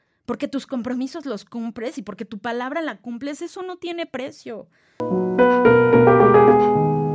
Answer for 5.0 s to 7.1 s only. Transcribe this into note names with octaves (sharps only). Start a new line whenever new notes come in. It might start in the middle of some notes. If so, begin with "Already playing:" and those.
Already playing: A#2 A#3 D#4 B4
F#3
B3 B4
B2 A#4
B2 A#4
G4
G#3 G4
G#4
B3 G#4
D#3